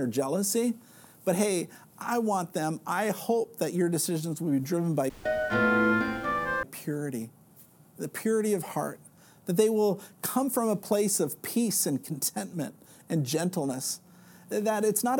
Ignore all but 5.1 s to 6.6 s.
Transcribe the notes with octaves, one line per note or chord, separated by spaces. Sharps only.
D#5 F#5
A2 A3 B3 F4
C4
E2 D5
C5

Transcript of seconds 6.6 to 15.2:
purity, the purity of heart, that they will come from a place of peace and contentment and gentleness. That it's not